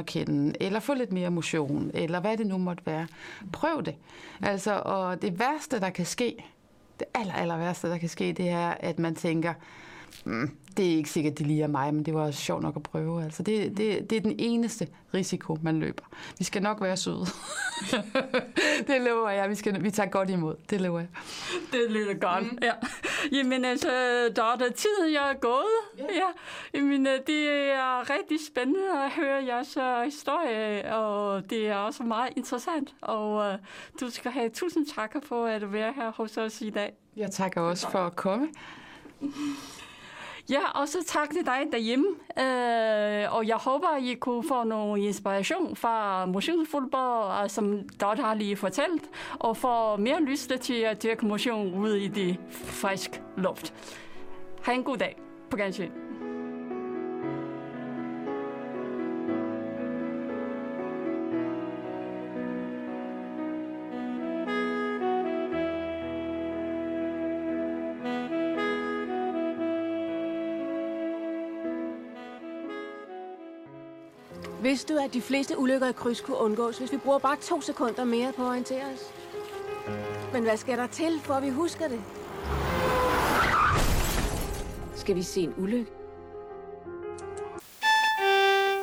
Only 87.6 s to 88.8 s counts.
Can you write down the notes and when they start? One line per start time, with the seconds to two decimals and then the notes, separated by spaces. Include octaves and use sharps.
87.83 A5
88.19 G4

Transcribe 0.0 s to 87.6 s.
at kende, eller få lidt mere motion, eller hvad det nu måtte være. Prøv det. Altså, og det værste, der kan ske, det aller, aller værste, der kan ske, det er, at man tænker, mm, det er ikke sikkert, det lige er mig, men det var også sjovt nok at prøve. Altså, det, det, det er den eneste risiko, man løber. Vi skal nok være søde. Det lover jeg. Vi, skal, vi tager godt imod. Det lover jeg. Det lyder godt, mm. ja. Jamen altså, Dorte, tiden jeg er gået. Ja. ja. Jamen, øh, det er rigtig spændende at høre jeres uh, historie, og det er også meget interessant. Og uh, du skal have tusind takker for at være her hos os i dag. Jeg takker også for at komme. Ja, og så tak til dig derhjemme. Øh, og jeg håber, I kunne få noget inspiration fra motionsfodbold, øh, som Dot har lige fortalt, og få mere lyst til at dyrke motion ude i det frisk luft. Ha' en god dag. På gensyn. Vidste du, at de fleste ulykker i kryds kunne undgås, hvis vi bruger bare to sekunder mere på at orientere os? Men hvad skal der til, for at vi husker det? Skal vi se en ulykke?